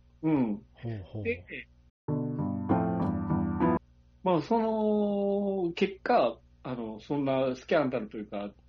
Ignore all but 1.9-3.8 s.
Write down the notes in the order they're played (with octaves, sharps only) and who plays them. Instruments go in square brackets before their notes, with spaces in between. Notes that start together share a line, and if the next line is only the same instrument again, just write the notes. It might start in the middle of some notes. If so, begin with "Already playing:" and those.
[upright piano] B2 D3
G2 B2
[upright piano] F2 A2 [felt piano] F3 A3 C4 F4
[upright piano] E2 G2
E2 G2
[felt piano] F3 B3 E4